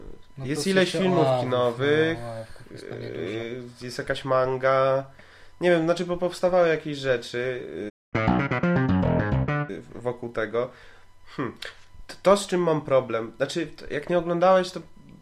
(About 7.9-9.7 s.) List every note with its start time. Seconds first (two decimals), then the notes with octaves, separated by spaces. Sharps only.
8.15 A2
8.27 B1
8.39 C#3
8.51 B2
8.63 F3
8.76 C3
8.88 F#2
9.02 E1
9.19 G#2
9.31 C2
9.48 D3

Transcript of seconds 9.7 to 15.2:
yy, wokół tego. Hmm. To- z czym mam problem, znaczy, jak nie oglądałeś, to